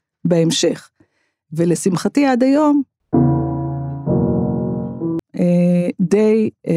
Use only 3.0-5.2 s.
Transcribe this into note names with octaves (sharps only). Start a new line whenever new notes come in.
E2 C#3 E3
F#1 E2 B2 F#3
E3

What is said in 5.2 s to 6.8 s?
אה, די